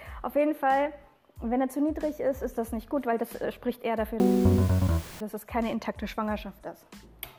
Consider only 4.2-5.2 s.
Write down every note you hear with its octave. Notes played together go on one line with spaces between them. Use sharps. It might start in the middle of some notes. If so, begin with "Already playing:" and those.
Already playing: G3 B3 F#4
F#2
F#2
F#2
F#2
E2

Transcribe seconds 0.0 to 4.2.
Auf jeden Fall, wenn er zu niedrig ist, ist das nicht gut, weil das äh, spricht eher dafür,